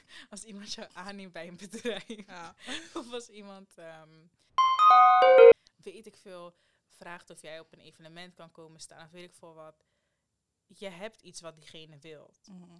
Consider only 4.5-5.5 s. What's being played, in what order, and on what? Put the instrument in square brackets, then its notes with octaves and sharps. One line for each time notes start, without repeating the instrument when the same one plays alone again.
[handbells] C6
D#6
F#5
C5
A#4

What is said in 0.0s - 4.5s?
als iemand jou aanneemt bij een bedrijf, Ja. of als iemand, ehm,